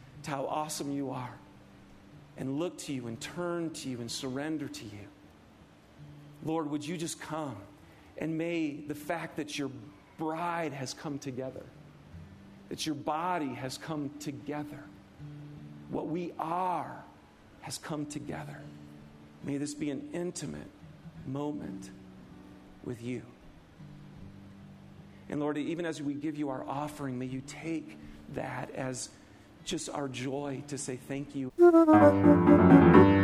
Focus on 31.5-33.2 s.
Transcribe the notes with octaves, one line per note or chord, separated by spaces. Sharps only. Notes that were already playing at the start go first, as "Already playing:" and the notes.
F4
E4
D#4
G#2
G2 D4
F2 D4
F2 D4
F#2
E2 C#4
F2
G2 F#4